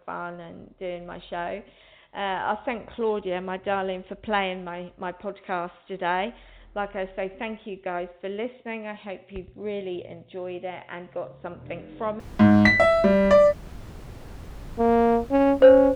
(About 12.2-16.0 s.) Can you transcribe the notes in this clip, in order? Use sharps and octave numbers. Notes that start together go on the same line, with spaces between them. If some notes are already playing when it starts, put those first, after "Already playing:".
G#2
B6
E5
G3
D5
A#3
C#4
C#4 C5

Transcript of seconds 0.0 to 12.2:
fun and doing my show. Uh, I thank Claudia, my darling, for playing my my podcast today. Like I say, thank you guys for listening. I hope you've really enjoyed it and got something from